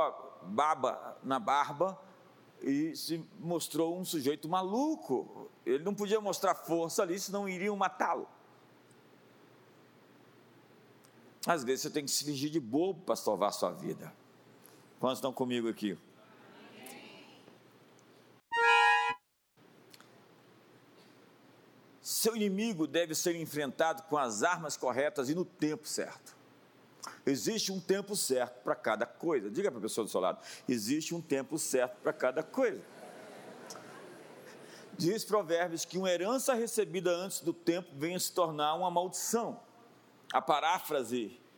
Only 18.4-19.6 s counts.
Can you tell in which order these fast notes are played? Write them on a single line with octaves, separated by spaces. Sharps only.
A#5 A#4 G#5 B5